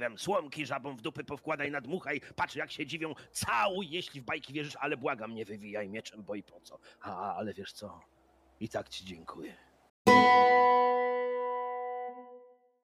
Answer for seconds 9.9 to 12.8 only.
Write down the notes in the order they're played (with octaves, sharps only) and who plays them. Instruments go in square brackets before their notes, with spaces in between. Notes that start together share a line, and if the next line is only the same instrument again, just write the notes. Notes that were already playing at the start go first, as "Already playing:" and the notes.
[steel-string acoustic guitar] B3 B4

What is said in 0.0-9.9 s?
wiem, słomki żabą w dupy powkładaj, nadmuchaj, patrz jak się dziwią, całuj, jeśli w bajki wierzysz, ale błagam, nie wywijaj mieczem, bo i po co. A, ale wiesz co, i tak ci dziękuję.